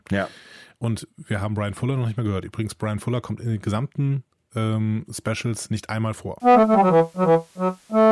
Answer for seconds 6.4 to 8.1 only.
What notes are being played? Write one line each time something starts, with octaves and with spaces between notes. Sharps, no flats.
B3
A3
A3
G3
F#3
E3
F#3
E3
F#3
A3